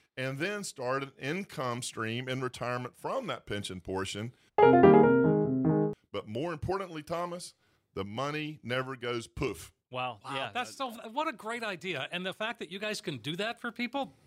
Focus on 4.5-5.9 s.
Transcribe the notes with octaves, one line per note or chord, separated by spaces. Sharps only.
G#4
C3 A#4
F4
D#3 G3 A#3 G4
G#4
C3 A#4
D#3 G#3
C3
D#3 G#3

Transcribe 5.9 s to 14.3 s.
But more importantly, Thomas, the money never goes poof. Wow. Wow, yeah. that's so. What a great idea, and the fact that you guys can do that for people,